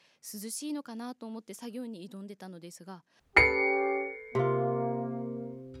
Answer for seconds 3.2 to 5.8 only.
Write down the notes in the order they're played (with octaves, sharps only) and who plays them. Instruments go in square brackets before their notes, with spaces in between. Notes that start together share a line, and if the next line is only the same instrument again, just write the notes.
[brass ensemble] C#4 G4 [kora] A4 B4 D5 [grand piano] C7 C#7
[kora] C3 F4 [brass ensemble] A#3